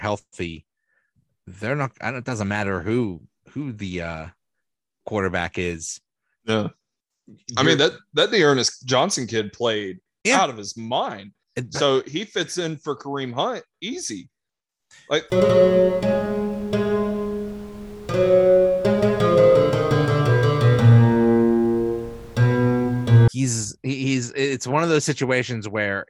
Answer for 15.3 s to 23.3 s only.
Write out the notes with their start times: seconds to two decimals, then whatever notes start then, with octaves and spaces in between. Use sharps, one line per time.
15.32 F#3
15.42 G#3
15.49 F#3
16.02 G#3
16.73 G#3
18.09 F3
18.14 F#3
18.85 G#3
19.02 G#3
19.20 F3
19.37 D#3
19.55 D3
19.73 D#3
19.91 D3
20.08 D3
20.25 B2
20.43 D3
20.61 B2
20.79 A#2
22.37 B2
23.07 A#2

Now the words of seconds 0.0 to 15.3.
healthy, they're not. I don't, it doesn't matter who who the uh, quarterback is. Yeah. I mean that that the Ernest Johnson kid played Yeah. out of his mind. It- So he fits in for Kareem Hunt easy. Like